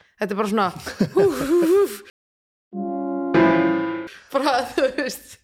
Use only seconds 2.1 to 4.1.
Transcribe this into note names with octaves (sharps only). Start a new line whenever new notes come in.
G3 C#4 F4
A2 E3 F3